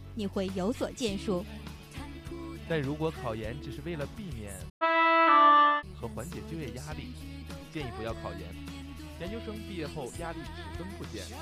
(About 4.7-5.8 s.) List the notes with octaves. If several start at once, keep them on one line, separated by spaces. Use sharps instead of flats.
E4
D4